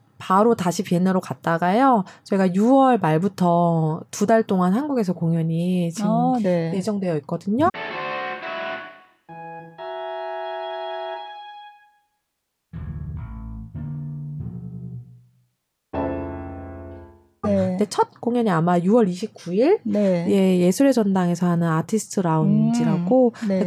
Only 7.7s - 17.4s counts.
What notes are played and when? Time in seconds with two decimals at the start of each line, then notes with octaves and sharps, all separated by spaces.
7.75 E2 A4
7.91 F#4 C5
8.42 E4 F#4
9.29 E3 G#5
9.78 F#4 E5 G#5 A#5
12.73 F1 D2 A2 E3
13.16 A1
13.74 D3 A#3 C4 D4
14.39 B2 F3 F#3
15.93 F1 C#2 E4 C5 E5 A5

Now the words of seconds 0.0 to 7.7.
바로 다시 비엔나로 갔다가요. 저희가 6월 말부터 두 달 동안 한국에서 공연이 지금 아, 네. 예정되어 있거든요.